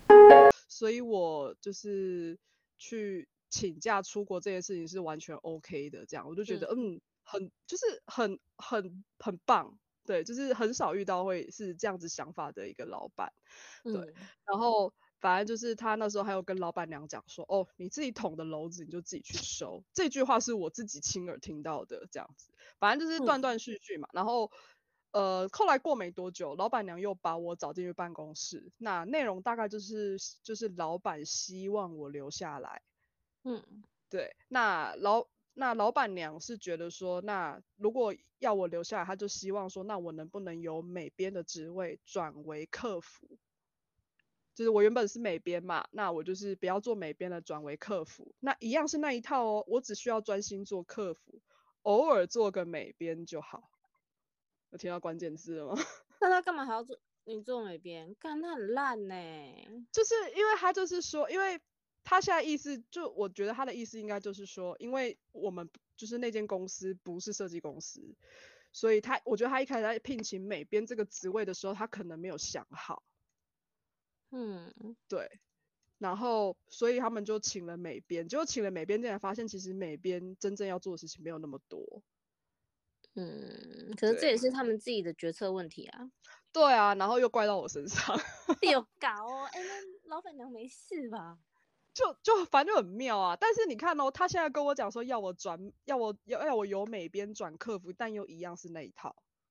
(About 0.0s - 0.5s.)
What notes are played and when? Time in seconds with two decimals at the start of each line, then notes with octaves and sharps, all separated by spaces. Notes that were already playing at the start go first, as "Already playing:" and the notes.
0.10 G#4
0.30 C#5 F5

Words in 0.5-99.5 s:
所以我就是 去请假出国这件事情是完全 OK 的。这样我就觉得嗯，很就是很很很棒。对，就是很少遇到会是这样子想法的一个老板，对。然后反正就是他那时候还有跟老板娘讲说：“哦，你自己捅的篓子你就自己去收。”这句话是我自己亲耳听到的，这样子。反正就是断断续续嘛。然后呃，后来过没多久，老板娘又把我找进去办公室。那内容大概就是就是老板希望我留下来。嗯，对。那老。那老板娘是觉得说，那如果要我留下来，她就希望说，那我能不能由美编的职位转为客服？就是我原本是美编嘛，那我就是不要做美编了，转为客服，那一样是那一套哦。我只需要专心做客服，偶尔做个美编就好。有听到关键字了吗？那他干嘛还要做你做美编？干他很烂呢。就是因为他就是说，因为。他现在意思就，我觉得他的意思应该就是说，因为我们就是那间公司不是设计公司，所以他我觉得他一开始在聘请美编这个职位的时候，他可能没有想好。嗯，对。然后所以他们就请了美编，结果请了美编进来，发现其实美编真正要做的事情没有那么多。嗯，可是这也是他们自己的决策问题啊。对啊，然后又怪到我身上。有 搞哦，哎，那老板娘没事吧？就就反正就很妙啊，但是你看哦，他现在跟我讲说要我转，要我要要我由美编转客服，但又一样是那一套。